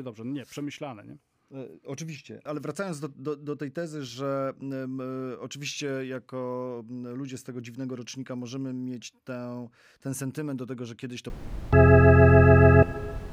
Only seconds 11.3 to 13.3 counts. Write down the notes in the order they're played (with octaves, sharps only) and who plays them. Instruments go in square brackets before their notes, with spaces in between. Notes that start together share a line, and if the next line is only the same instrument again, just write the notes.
[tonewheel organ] F2 C3 G#4 E5